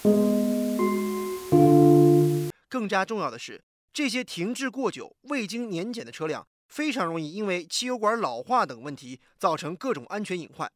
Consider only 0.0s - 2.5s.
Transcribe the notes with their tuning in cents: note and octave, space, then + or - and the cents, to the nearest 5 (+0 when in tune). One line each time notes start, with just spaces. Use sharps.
G#3 +0 B3 +0
F#4 +0 C6 +0
D3 +0 F4 -5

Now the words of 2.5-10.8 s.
更加重要的是，这些停滞过久、未经年检的车辆，非常容易因为汽油管老化等问题，造成各种安全隐患。